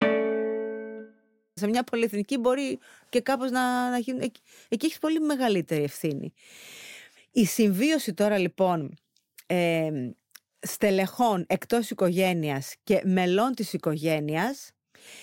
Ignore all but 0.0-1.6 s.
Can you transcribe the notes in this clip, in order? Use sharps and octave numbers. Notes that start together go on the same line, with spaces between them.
A3 C#4 D5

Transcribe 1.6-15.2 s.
Σε μια πολυεθνική μπορεί και κάπως να, να γίνουν. Εκεί, εκεί έχεις πολύ μεγαλύτερη ευθύνη. Η συμβίωση τώρα λοιπόν ε, στελεχών εκτός οικογένειας και μελών της οικογένειας